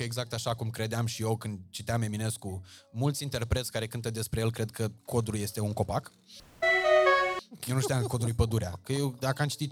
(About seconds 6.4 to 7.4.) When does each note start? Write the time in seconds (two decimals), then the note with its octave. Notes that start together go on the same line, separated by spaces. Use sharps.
6.62 F#4 E5
6.84 D#5
7.06 C#5